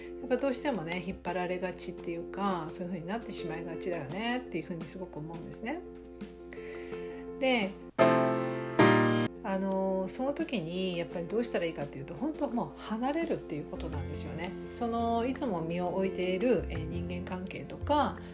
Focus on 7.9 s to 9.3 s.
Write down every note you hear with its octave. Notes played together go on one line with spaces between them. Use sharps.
C3 F3 A3 C4 E4
A#2 G3 A#3 D#4